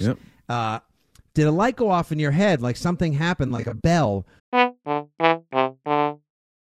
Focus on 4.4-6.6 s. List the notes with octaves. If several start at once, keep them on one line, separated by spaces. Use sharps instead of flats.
B3
D3
E3
C3
D3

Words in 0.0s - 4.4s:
Yep. Uh, did a light go off in your head like something happened, like a bell,